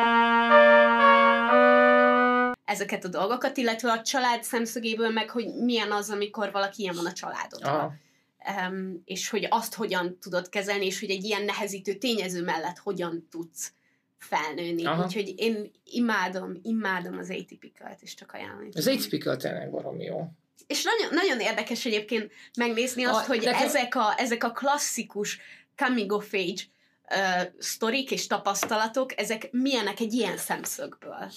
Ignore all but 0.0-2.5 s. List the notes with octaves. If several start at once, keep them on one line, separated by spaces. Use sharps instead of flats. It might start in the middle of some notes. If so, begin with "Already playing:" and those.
Already playing: A#3
D5
C#5
B3 D5